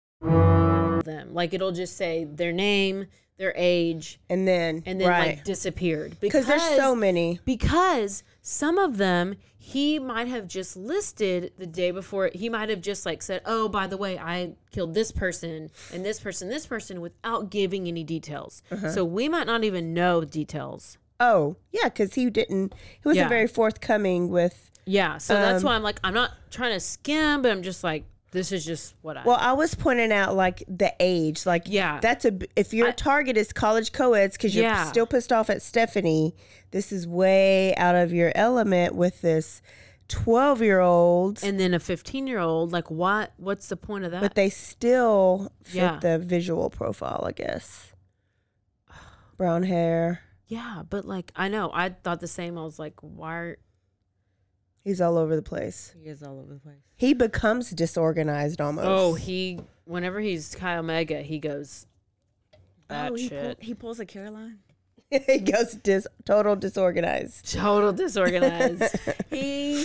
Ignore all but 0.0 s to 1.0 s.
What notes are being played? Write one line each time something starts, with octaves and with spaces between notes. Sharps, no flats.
F#2 E3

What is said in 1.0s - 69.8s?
them. Like it'll just say their name, their age, and then and then right like disappeared. because there's so many. because some of them he might have just listed the day before he might have just like said oh by the way i killed this person and this person this person without giving any details Uh-huh. so we might not even know details Oh yeah, because he didn't. He wasn't Yeah. very forthcoming with. yeah so that's Um, why i'm like i'm not trying to skim but i'm just like this is just what i Well, I was pointing out like the age. Like Yeah. that's a. If your target is college co-eds because you're Yeah. still pissed off at Stephanie, this is way out of your element with this twelve year old. and then a 15 year old like what what's the point of that but they still fit Yeah. the visual profile, I guess. Brown hair. yeah but like i know i thought the same i was like why are, He's all over the place. He is all over the place. He becomes disorganized almost. oh he whenever he's Chi Omega he goes that oh, he, shit pull, he pulls a Caroline. he goes dis total disorganized. total disorganized. He